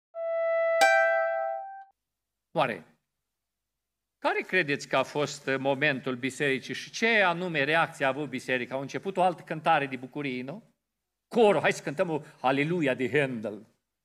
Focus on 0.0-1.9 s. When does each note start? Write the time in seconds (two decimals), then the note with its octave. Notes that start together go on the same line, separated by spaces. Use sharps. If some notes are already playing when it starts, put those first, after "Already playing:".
0.16 E5
0.81 G5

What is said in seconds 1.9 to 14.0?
Oare, care credeți că a fost momentul bisericii și ce anume reacție a avut biserica? Au început o altă cântare de bucurie, nu? Coro, hai să cântăm o Aleluia de Handel.